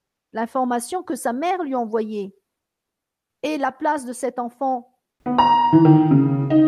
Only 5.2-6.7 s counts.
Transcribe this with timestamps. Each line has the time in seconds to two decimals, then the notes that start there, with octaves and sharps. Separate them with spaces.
5.26 B3
5.38 A#5
5.73 E3
5.85 D#3
6.11 C#3
6.50 D#4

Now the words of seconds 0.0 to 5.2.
l'information que sa mère lui envoyait. Et la place de cet enfant